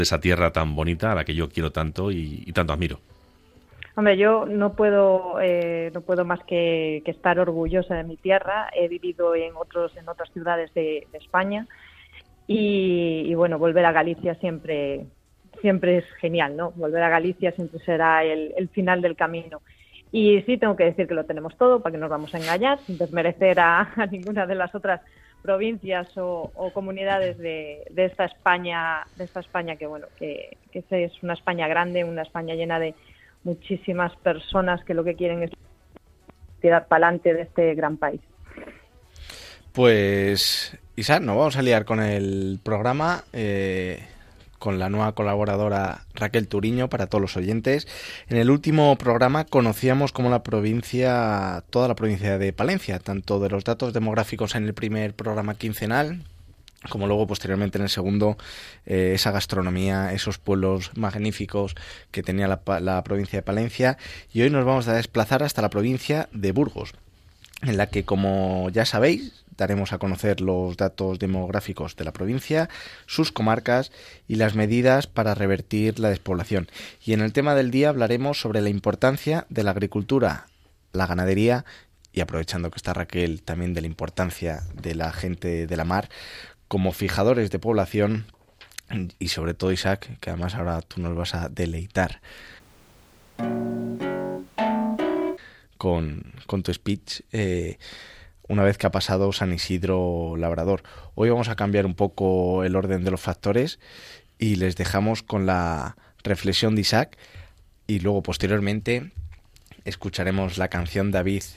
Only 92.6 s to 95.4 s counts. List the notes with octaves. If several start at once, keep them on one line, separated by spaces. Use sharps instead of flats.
A#2 F#3
C#3 F#3 C#4
A3 B3 D#5 E5 F#5 A5
D#4 E4 F#4 D5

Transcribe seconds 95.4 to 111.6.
con, tu speech, eh, una vez que ha pasado San Isidro Labrador. Hoy vamos a cambiar un poco el orden de los factores y les dejamos con la reflexión de Isaac y luego posteriormente escucharemos la canción David